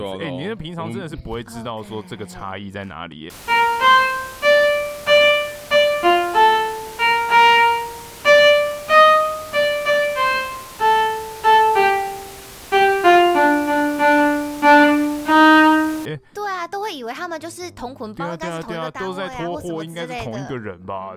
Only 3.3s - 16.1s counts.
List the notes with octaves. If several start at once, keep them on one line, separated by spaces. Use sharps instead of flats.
A#4
C5
D5
D5
D5
F4
A4
A#4
A#4
D5
D#5
D5
D5
C5
A4
A4
G4
G4
F4
D4
D4
D4
D4
D#4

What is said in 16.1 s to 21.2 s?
哎，对啊，都会以为他们就是同捆包，对啊，对啊，都在拖货，应该是同一个人吧？